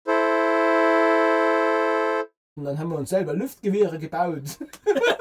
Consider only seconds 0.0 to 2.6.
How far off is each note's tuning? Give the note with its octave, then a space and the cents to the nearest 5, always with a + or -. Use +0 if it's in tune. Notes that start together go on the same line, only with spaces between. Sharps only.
E4 +5 A4 -15 C5 +0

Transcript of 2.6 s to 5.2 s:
Und dann haben wir uns selber Luftgewehre gebaut.